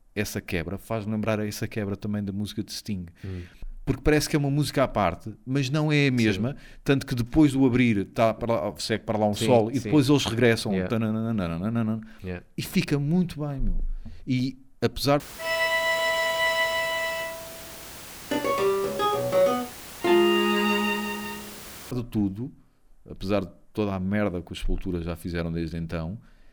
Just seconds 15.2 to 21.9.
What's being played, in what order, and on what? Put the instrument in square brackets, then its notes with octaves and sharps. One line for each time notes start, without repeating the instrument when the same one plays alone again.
[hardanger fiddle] E5 B5
[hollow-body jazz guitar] D4
C#5
G3
C#2
G#4
B1
F#3
B3
[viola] G#3 A#5 [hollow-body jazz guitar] F4 A5